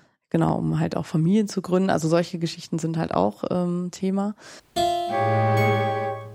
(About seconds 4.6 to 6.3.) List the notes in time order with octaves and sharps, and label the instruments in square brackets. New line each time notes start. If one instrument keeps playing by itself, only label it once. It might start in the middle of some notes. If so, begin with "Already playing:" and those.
[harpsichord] F4 E5
[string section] A2 G#3 [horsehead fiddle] G4 C#5
[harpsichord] C#6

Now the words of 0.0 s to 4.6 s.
genau, um halt auch Familien zu gründen. Also solche Geschichten sind halt auch ähm, Thema.